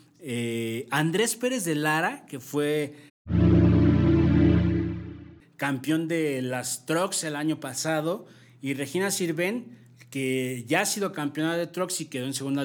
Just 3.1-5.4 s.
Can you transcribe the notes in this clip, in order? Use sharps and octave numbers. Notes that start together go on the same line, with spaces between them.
E2 A2 C#3 F3 D4 E4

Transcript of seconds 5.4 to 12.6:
campeón de las Trucks el año pasado, y Regina Sirven, que ya ha sido campeona de Trucks y quedó en,